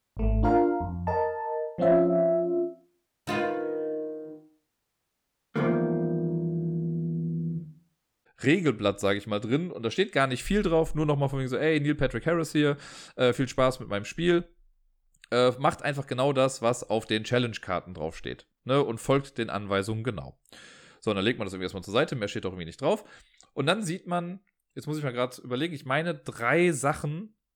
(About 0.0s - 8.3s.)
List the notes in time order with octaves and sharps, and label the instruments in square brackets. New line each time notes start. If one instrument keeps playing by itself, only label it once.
[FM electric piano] G#1 A3
D4 F4 A#4 F5
F2
A#4 D#5 A5
F3 C4 C#4 F4 E5
[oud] D#3 F4 B4
[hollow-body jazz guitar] E2 A2 D#3 F3 G3 A#3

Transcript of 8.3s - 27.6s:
Regelblatt, sage ich mal, drin und da steht gar nicht viel drauf, nur nochmal von wegen so, ey, Neil Patrick Harris hier, äh, viel Spaß mit meinem Spiel. Äh, macht einfach genau das, was auf den Challenge-Karten draufsteht. Ne, und folgt den Anweisungen genau. So, dann legt man das irgendwie erstmal zur Seite, mehr steht auch irgendwie nicht drauf. Und dann sieht man jetzt muss ich mal gerade überlegen, ich meine drei Sachen,